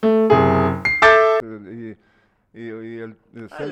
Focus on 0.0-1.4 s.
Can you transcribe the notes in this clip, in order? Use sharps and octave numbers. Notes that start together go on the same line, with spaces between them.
A3
F#1 C3 G#4
C7
A4 E5 A5 D6 G6 A6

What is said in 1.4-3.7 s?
eh, y, y- y el, el Ah, el